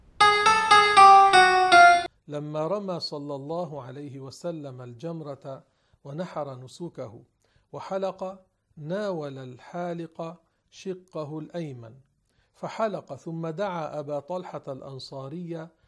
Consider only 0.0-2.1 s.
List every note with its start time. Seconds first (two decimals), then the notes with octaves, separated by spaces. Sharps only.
0.21 G#4
0.46 A4
0.71 G#4
0.97 G4
1.33 F#4
1.72 F4